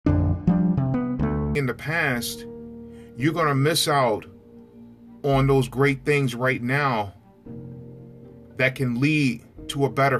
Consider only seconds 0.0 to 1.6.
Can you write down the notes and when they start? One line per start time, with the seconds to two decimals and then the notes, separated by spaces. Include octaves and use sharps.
0.06 A1 F2 D3 D4
0.47 F3 G3 D4
0.77 C3
0.94 B3
1.19 D2 A3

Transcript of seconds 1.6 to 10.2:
in the past, you're going to miss out on those great things right now that can lead to a better